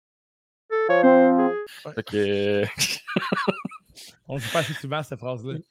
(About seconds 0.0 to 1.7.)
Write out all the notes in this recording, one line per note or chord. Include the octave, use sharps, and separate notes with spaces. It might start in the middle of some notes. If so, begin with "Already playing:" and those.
A4
F3 C#5
C4 C5
G#4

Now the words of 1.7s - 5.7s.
Ouais. Fait que. On ne dit pas assez souvent cette phrase-là.